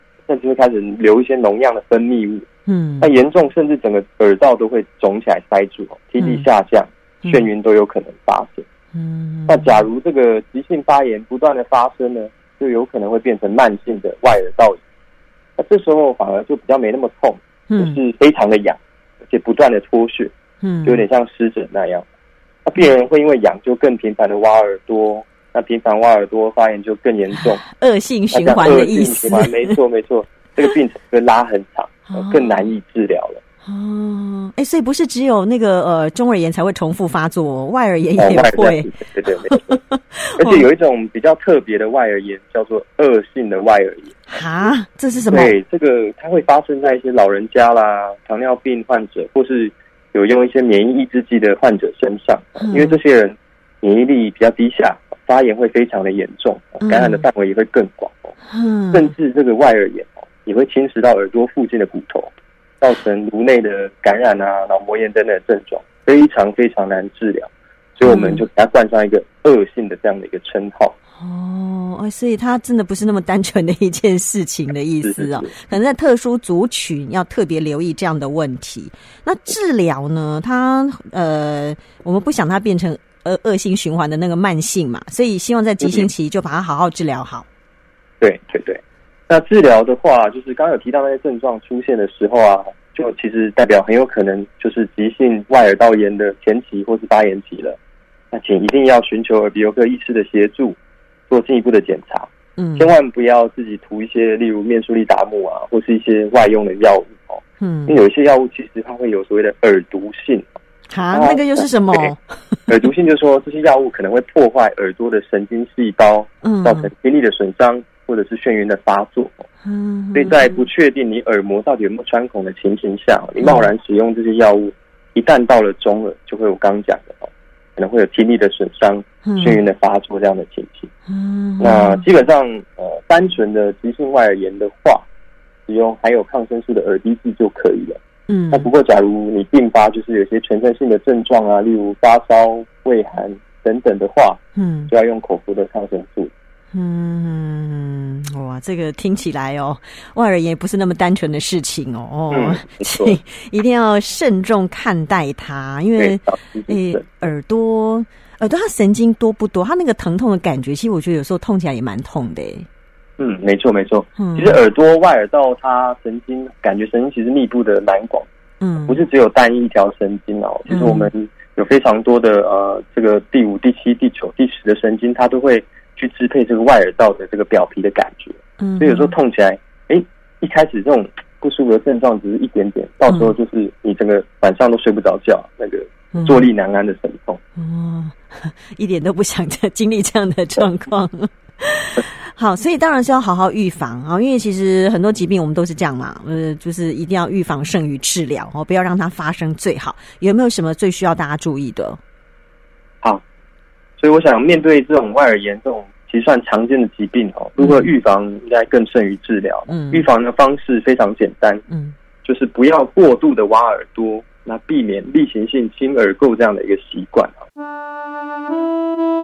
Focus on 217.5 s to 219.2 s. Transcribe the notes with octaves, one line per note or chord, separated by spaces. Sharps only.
D4
E4
E4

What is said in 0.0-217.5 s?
甚至会开始流一些脓样的分泌物。嗯，那严重甚至整个耳道都会肿起来塞住，听力下降、眩晕都有可能发生。嗯，那假如这个急性发炎不断的发生呢？就有可能会变成慢性的外耳道炎，那这时候反而就比较没那么痛，就是非常的痒，而且不断的脱血，嗯，就有点像湿疹那样。那病人会因为痒就更频繁的挖耳朵，那频繁挖耳朵发炎就更严重， 恶性循环的意思。没错没错，这个病程会拉很长，更难以治疗了。哦，哎，所以不是只有那个呃中耳炎才会重复发作，外耳炎也会。哦、对对对，而且有一种比较特别的外耳炎，叫做恶性的外耳炎。哈，这是什么？对，这个它会发生在一些老人家啦、糖尿病患者，或是有用一些免疫抑制剂的患者身上，嗯、因为这些人免疫力比较低下，发炎会非常的严重，感染的范围也会更广。嗯，甚至这个外耳炎哦，也会侵蚀到耳朵附近的骨头。造成颅内的感染啊、脑膜炎等等的症状，非常非常难治疗，所以我们就给它冠上一个恶性的这样的一个称号。哦，所以它真的不是那么单纯的一件事情的意思啊、哦，可能在特殊族群要特别留意这样的问题。那治疗呢？它呃，我们不想它变成恶恶性循环的那个慢性嘛，所以希望在急性期就把它好好治疗好。对对对。那治疗的话，就是刚刚有提到那些症状出现的时候啊，就其实代表很有可能就是急性外耳道炎的前期或是发炎期了。那请一定要寻求耳鼻喉科医师的协助，做进一步的检查。嗯，千万不要自己涂一些，例如面舒利达木啊，或是一些外用的药物哦。嗯，因为有一些药物其实它会有所谓的耳毒性。啊，那个又是什么？耳毒性就是说这些药物可能会破坏耳朵的神经细胞，嗯，造成听力的损伤。或者是眩晕的发作，嗯，所以在不确定你耳膜到底有没有穿孔的情形下，你贸然使用这些药物，一旦到了中耳，就会我刚讲的哦，可能会有听力的损伤、眩晕的发作这样的情形。嗯，那基本上呃，单纯的急性外耳炎的话，使用含有抗生素的耳滴剂就可以了。嗯，那不过假如你并发就是有些全身性的症状啊，例如发烧、畏寒等等的话，嗯，就要用口服的抗生素。嗯，哇，这个听起来哦，外耳炎不是那么单纯的事情哦，哦，嗯、请一定要慎重看待它，因为诶，耳朵耳朵它神经多不多？它那个疼痛的感觉，其实我觉得有时候痛起来也蛮痛的。嗯，没错没错，嗯。其实耳朵外耳道它神经感觉神经其实密布的蛮广，嗯，不是只有单一一条神经哦，其实我们有非常多的呃，这个第五、第七、第九、第十的神经，它都会。去支配这个外耳道的这个表皮的感觉，嗯，所以有时候痛起来，哎，一开始这种不舒服的症状只是一点点，到时候就是你整个晚上都睡不着觉，那个坐立难安的神痛，哦，一点都不想再经历这样的状况。好，所以当然是要好好预防啊，因为其实很多疾病我们都是这样嘛，呃，就是一定要预防胜于治疗哦，不要让它发生最好。有没有什么最需要大家注意的？好。所以我想面对这种外耳炎这种其实算常见的疾病哦，如何预防应该更胜于治疗。嗯，预防的方式非常简单，嗯，就是不要过度的挖耳朵，那避免例行性清耳垢这样的一个习惯啊。